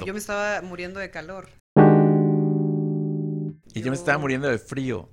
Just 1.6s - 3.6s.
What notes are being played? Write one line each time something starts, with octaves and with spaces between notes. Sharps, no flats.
D#3 G#3 D4 F#4 G4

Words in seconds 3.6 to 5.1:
Y yo, me estaba muriendo de frío.